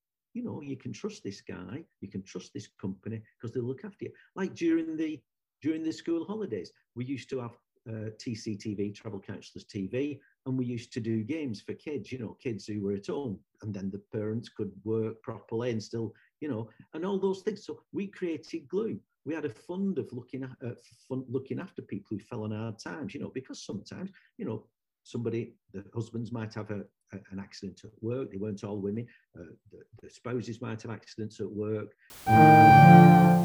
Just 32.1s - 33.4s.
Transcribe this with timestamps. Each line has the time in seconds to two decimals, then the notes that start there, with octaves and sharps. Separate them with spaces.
32.30 A2 D#3 G5
32.73 D3 F3